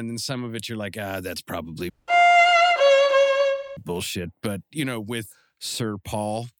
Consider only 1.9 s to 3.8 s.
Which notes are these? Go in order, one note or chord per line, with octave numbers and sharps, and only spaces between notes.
F5
C#5
C#5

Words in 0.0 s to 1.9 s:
and then some of it you're like, ah, that's probably